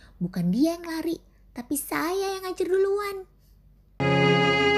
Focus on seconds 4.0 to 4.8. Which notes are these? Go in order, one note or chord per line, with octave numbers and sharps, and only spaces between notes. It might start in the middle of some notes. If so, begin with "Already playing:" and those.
Already playing: F2 C#3 F3 G#4